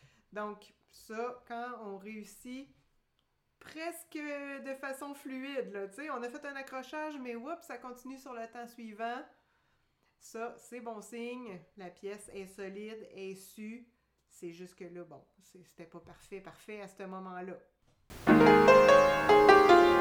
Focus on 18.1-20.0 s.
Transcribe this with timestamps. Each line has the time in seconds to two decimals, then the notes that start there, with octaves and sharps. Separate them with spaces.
18.27 D#2 D#3 G#3
18.40 A#4
18.46 G#4
18.68 C5
18.88 C#5
19.29 G#4
19.49 G4
19.69 F4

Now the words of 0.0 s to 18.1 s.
Donc, ça, quand on réussit presque de façon fluide, là, tu sais, on a fait un accrochage, mais oups, ça continue sur le temps suivant. Ça, c'est bon signe. La pièce est solide, est su. C'est juste que là, bon, c'était pas parfait, parfait à ce moment-là.